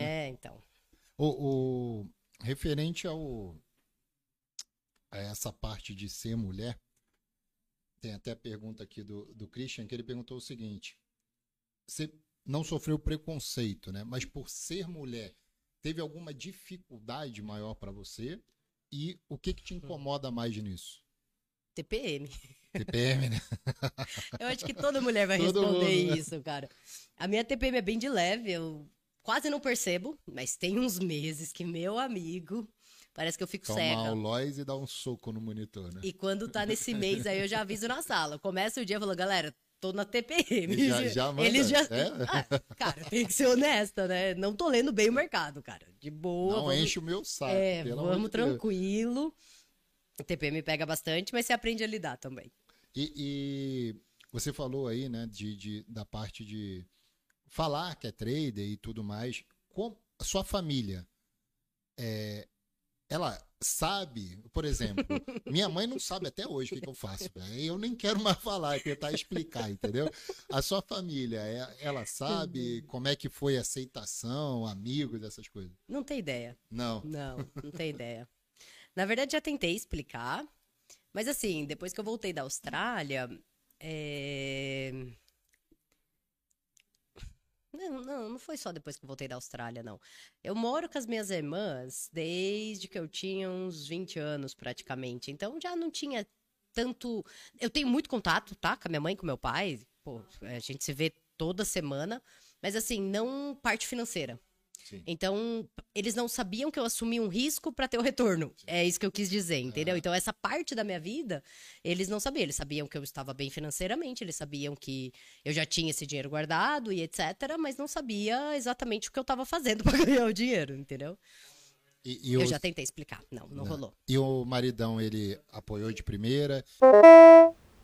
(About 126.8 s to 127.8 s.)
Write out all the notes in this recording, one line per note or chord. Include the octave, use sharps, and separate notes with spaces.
C4
G#3
E4